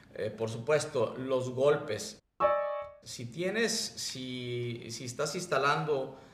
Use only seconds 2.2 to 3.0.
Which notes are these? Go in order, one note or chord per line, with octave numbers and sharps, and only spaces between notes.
D5 D#5 G#5 C#6 E6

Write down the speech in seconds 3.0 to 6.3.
Si tienes, si, si estás instalando